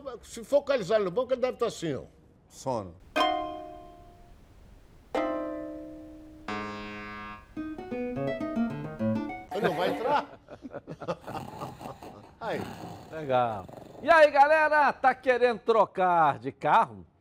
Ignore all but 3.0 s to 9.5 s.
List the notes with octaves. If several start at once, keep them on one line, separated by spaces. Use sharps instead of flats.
D#4 F4 F#4 C6
C4 D4 D#4 F4 C5 D5 E5
G#2 D3
D#4
F#4
B3
C#3
E5
D#4
A#3
D3
D#3
A2
D4
F#5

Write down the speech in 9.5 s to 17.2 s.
Ele não vai entrar? aí. Legal. E aí, galera, tá querendo trocar de carro?